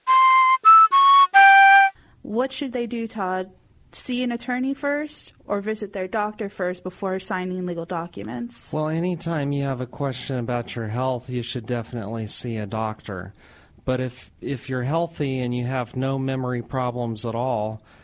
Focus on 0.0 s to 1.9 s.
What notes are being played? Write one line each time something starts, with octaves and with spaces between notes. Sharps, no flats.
C6
E6
C#6
G5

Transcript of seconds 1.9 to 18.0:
What should they do, Todd? See an attorney first or visit their doctor first before signing legal documents? Well, anytime you have a question about your health, you should definitely see a doctor. But if if you're healthy and you have no memory problems at all,